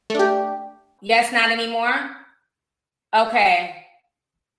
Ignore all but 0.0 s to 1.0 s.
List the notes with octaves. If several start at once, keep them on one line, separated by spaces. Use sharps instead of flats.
A3 D4 G4